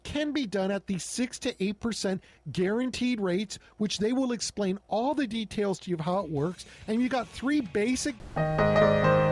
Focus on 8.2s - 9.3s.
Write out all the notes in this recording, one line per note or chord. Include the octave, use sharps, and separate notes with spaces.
D#3 D#5
G#2 D#5
D#5
G#2 D5
D#3 C5